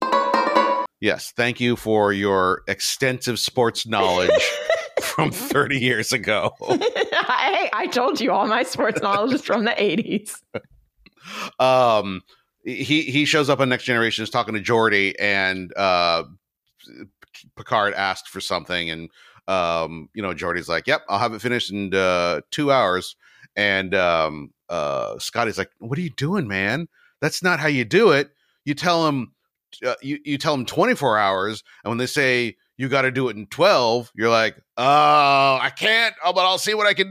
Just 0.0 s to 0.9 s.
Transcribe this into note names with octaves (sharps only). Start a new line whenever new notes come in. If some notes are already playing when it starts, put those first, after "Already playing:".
C5
B4 C#5
A#4 C5
D5
B4 C#5